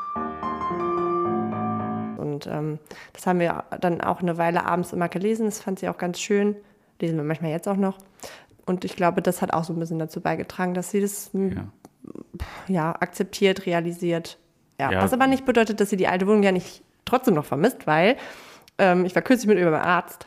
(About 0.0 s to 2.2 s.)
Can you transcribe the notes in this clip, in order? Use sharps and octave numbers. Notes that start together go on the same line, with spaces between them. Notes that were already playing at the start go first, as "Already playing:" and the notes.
Already playing: D6
D#2
D#2 C6
C6
F3
D6
F3 D6
A1
A1 D6
A1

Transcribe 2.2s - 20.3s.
Und ähm, das haben wir dann auch eine Weile abends immer gelesen. Das fand sie auch ganz schön. Lesen wir manchmal jetzt auch noch. Und ich glaube, das hat auch so ein bisschen dazu beigetragen, dass sie das m, ja. ja, akzeptiert, realisiert. Ja. Ja. Was aber nicht bedeutet, dass sie die alte Wohnung ja nicht trotzdem noch vermisst, weil ähm, ich war kürzlich mit über meinem Arzt.